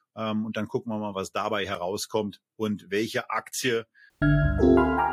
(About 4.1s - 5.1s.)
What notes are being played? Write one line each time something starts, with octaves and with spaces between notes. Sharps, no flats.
G#1 D3 D4 E5 F6 G#6
C#2 G2
C4 F4 G4 A4 A#4 E5
F5 G#5 B5 C6 F6
G5 G#5 A#5 D6 F6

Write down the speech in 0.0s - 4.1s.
Ähm, und dann gucken wir mal, was dabei herauskommt und welche Aktie